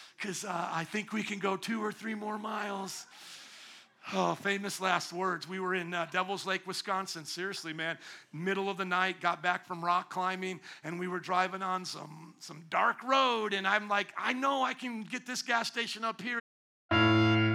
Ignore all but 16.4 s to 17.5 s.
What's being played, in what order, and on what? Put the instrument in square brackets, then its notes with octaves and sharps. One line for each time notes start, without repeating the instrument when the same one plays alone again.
[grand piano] A2 [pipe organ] F5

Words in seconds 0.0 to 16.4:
because uh, I think we can go two or three more miles. Oh, famous last words. We were in uh, Devil's Lake, Wisconsin. Seriously, man. Middle of the night, got back from rock climbing, and we were driving on some, some dark road. And I'm like, I know I can get this gas station up here.